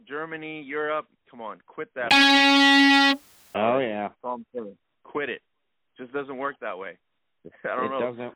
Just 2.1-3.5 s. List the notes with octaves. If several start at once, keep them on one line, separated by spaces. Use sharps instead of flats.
C#4 G#5